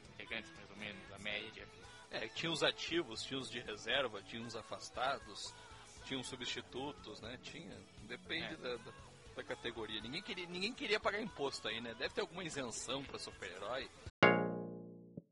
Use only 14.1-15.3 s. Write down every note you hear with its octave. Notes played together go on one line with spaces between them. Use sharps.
A#1 G#3 C#5 F5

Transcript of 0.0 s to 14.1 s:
integrantes mais ou menos, a média. É, tinha os ativos, tinha os de reserva, tinha os afastados, tinha os substitutos, né? Tinha. Depende É. da, da, da categoria. Ninguém queria, ninguém queria pagar imposto aí, né? Deve ter alguma isenção para super-herói